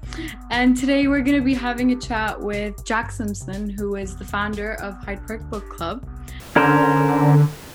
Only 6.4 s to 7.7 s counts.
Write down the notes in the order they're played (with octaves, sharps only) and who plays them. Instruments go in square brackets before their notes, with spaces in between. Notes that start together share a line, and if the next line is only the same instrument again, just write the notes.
[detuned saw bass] D3 [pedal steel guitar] C#4 A#4 C5